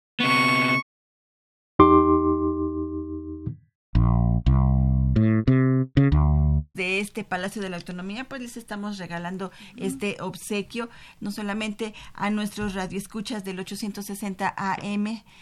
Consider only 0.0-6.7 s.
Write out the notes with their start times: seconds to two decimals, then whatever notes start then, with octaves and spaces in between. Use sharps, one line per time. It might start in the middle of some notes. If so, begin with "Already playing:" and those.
0.20 C3 B3 C#6
1.79 E2 D#4 G4 C6 D6
3.95 A#1
4.46 C2
5.16 A2
5.48 C3
5.97 C#3
6.12 D2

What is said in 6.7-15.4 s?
de este Palacio de la Autonomía, pues les estamos regalando este obsequio, no solamente a nuestros radioescuchas del 860 AM